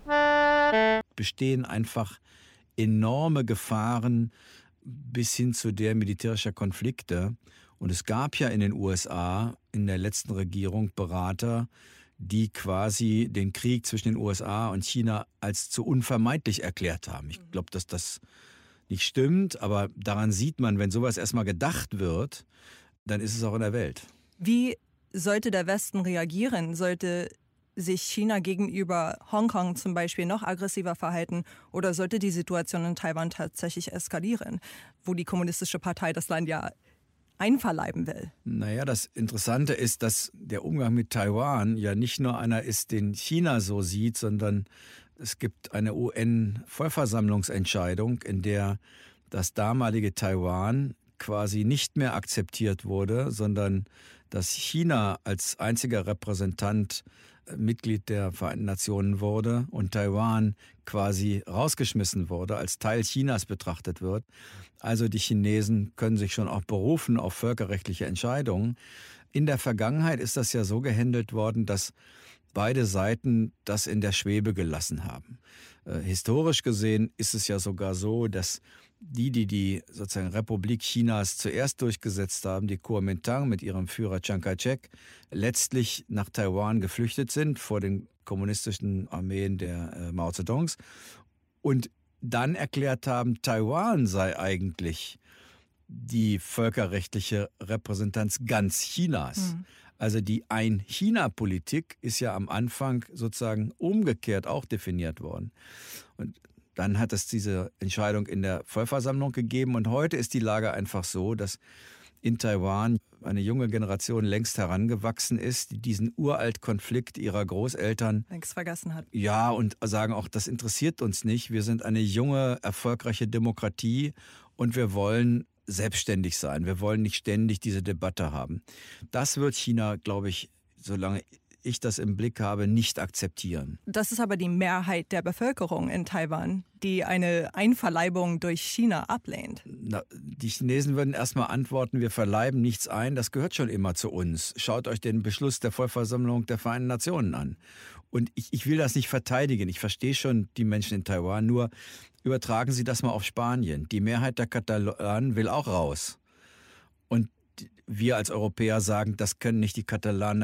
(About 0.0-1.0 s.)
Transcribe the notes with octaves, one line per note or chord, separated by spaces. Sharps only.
D4
A3